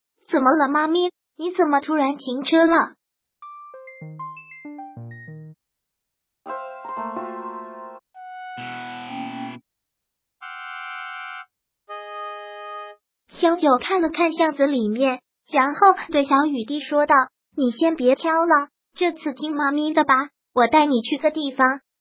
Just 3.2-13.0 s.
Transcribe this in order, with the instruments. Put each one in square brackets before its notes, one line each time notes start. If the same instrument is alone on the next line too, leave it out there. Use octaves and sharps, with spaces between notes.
[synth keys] D6
C5
C7
D#3
C6
E7
C7
D4
G5
A#2
A#6
D#3
[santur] C5 E5 F5 G5
A#5 C6
A3 A#3
F4 F#4 E5 G5
[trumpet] F#5
[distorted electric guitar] B2 E4
[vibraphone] A#3 C#4 G5
[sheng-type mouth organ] F#5 G5 C6 D6 E6 F6
G#4 D#5